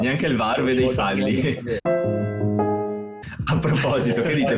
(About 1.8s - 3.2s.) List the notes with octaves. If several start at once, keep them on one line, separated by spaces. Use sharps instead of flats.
F3 C5 E5
G#2
G#2
G#2
G#3 G#4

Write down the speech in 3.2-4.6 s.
A proposito, che dite?